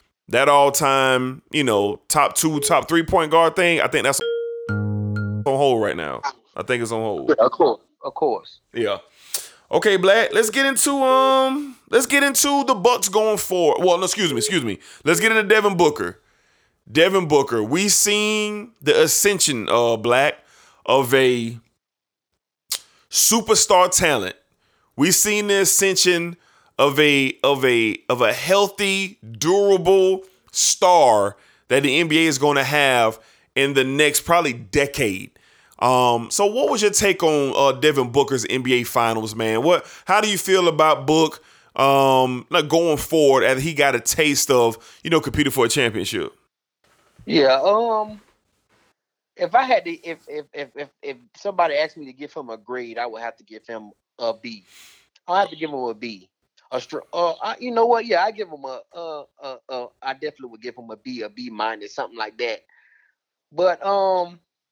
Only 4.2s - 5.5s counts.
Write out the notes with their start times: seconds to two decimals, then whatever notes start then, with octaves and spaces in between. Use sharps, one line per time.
4.21 A#4
4.69 G#2 F6
5.16 F6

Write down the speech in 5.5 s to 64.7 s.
on hold right now. I think it's on hold. Of course, of course. Yeah. Okay, Black. Let's get into um. Let's get into the Bucks going forward. Well, no, excuse me, excuse me. Let's get into Devin Booker. Devin Booker. We seen the ascension, uh, Black, of a superstar talent. We've seen the ascension of a of a of a healthy, durable star that the NBA is going to have in the next probably decade. Um, so what was your take on uh, Devin Booker's NBA Finals, man? What how do you feel about Book um like going forward as he got a taste of, you know, competing for a championship? Yeah. Um. If I had to, if if if if, if somebody asked me to give him a grade, I would have to give him a B. I have to give him a B. A str- uh, I, you know what? Yeah, I give him a uh, uh, uh, I definitely would give him a B, a B minus, something like that. But um,